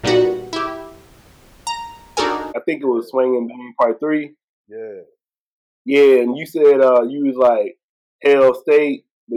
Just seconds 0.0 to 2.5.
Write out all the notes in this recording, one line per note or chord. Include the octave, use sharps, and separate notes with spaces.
A#2 G3 B3 D#4 F#4
E4 G4
A#5
D4 D#4 F#4 A4 A#4 G#5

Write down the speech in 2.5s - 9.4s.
I think it was Swing and Bang Part Three. Yeah. Yeah, and you said uh, you was like Hail State, but